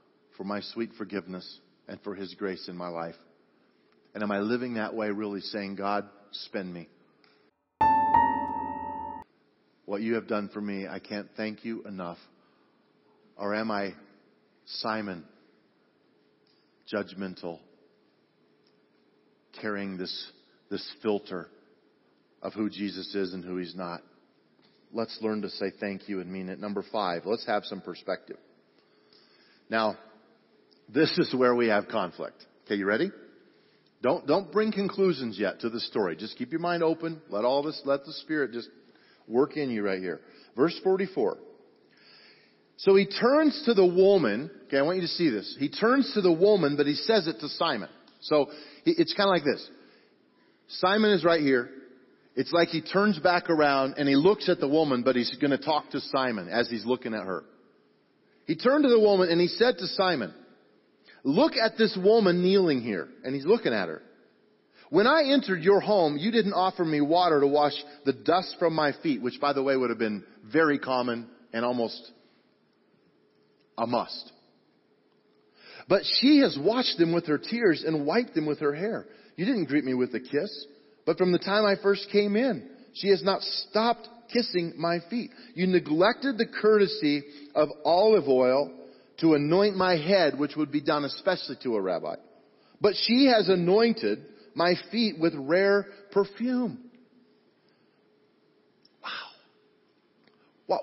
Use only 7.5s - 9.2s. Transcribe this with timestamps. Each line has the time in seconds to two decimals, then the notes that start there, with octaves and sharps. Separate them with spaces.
7.81 A5
8.14 A#5